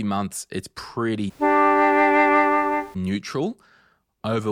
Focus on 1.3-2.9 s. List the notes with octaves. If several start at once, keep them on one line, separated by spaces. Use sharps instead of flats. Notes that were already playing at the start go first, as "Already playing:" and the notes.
D4 G4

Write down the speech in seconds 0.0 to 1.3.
months, it's pretty